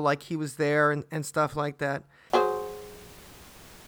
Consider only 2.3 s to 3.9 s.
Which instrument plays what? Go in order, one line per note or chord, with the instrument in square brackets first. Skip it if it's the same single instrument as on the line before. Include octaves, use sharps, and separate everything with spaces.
[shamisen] F#3 G#4 C5